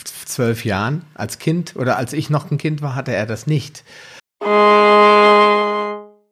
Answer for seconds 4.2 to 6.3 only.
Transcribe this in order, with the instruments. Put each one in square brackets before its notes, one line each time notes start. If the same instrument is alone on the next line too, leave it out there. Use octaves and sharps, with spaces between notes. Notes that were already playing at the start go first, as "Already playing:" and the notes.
[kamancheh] G#3 C6